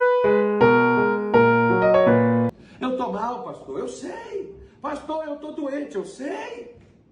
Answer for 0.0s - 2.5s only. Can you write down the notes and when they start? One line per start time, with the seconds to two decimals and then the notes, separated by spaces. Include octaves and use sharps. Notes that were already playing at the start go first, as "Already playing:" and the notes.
Already playing: B4
0.24 G#3
0.61 B2 A#4
0.97 G#3
1.34 A#2 A#4
1.70 F#3
1.82 D#5
1.94 C#5
2.06 A#2 B4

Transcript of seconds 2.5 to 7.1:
Eu estou mal, pastor, eu sei. Pastor, eu estou doente, eu sei.